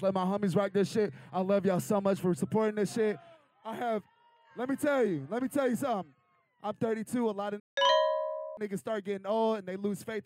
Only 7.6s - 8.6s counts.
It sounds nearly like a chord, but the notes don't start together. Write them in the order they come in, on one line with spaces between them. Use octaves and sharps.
C#5 B5 C6 D#5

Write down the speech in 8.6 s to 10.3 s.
niggas start getting old and they lose faith